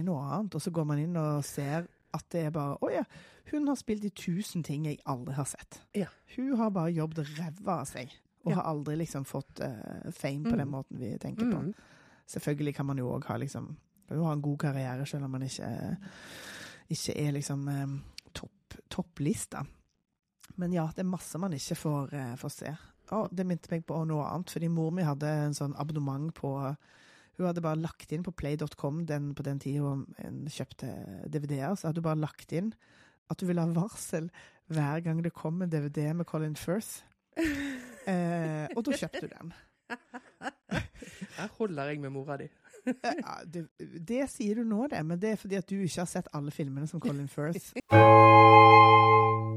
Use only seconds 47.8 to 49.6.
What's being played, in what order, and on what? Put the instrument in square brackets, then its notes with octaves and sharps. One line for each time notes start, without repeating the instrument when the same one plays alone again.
[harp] A2 C#5 G6 [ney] A4 [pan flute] G#5 [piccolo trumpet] C6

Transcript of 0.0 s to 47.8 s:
noe annet? Og så går man inn og ser at det er bare Å ja, hun har spilt i tusen ting jeg aldri har sett. Ja. Hun har bare jobbet ræva av seg. Og Ja. har aldri liksom fått uh, fame på den Mm. måten vi tenker på. Mm. Selvfølgelig kan man jo òg ha liksom kan jo ha en god karriere selv om man ikke, ikke er liksom eh, topp, topplista. Men ja, det er masse man ikke får, eh, får se. Å, det minte meg på noe annet, fordi mor mi hadde en sånn abonnement på Hun hadde bare lagt inn på play.com den, på den tida hun kjøpte DVD-er, så hadde hun bare lagt inn at hun ville ha varsel hver gang det kom en DVD med Colin Firth. Eh, og da kjøpte hun den. Her holder jeg med mora di. Ja, det, det sier du nå, det, men det er fordi at du ikke har sett alle filmene som Colin Firth